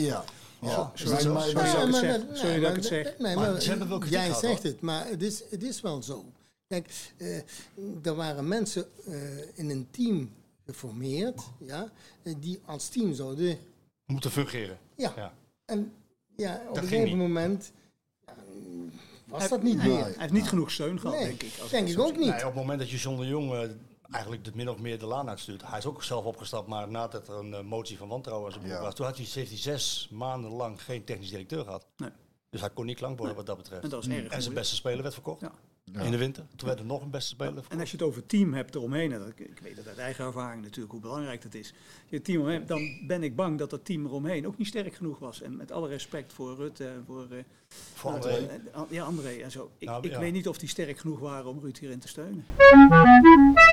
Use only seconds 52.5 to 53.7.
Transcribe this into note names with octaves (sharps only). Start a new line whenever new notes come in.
C#5
C#4
E3
B3
E4
C#4
E5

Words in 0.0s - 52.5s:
Ja. ja. Sorry, dat ik het zeg. nee, Sorry dat ik maar- het zeg. Nee, Maar maar, ze hebben wel kritiek jij zegt het, maar het is, het is wel zo. Kijk, eh, er waren mensen eh, in een team geformeerd, ja, eh, die als team zouden, Moeten fungeren. ja. Ja. En ja, op Dat een gegeven niet. moment ja, was dat niet meer. Hij heeft niet genoeg steun gehad, Nee, denk ik. als denk ik ook niet. Nee, op het moment dat je John de Jong eh, eigenlijk de min of meer de laan uitstuurt. Hij is ook zelf opgestapt, maar nadat er een motie van wantrouwen aan zijn broek Ja. was. Toen had hij, heeft hij zes maanden lang geen technisch directeur gehad. Nee. Dus hij kon niet klank worden wat dat betreft. En dat is erg En zijn beste speler werd verkocht. Ja. In de winter. Toen werd er nog een beste speler En als je het over team hebt eromheen, en dat, ik weet het uit eigen ervaring natuurlijk hoe belangrijk dat is. Je het team eromheen, dan ben ik bang dat dat team eromheen ook niet sterk genoeg was. En met alle respect voor Rutte en voor, eh, Voor nou, André. eh, ja, André en zo. Ik, Nou, ik ja. weet niet of die sterk genoeg waren om Ruud hierin te steunen.